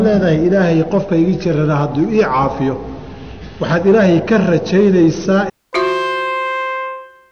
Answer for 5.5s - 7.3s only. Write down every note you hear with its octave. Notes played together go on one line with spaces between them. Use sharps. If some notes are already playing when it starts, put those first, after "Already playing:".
F4 F#4 C5 E5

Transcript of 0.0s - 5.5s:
leedahay ilaahay qofka igi jirana hadduu ii caafiyo. Waxaad ilaahay ka rajaynaysaa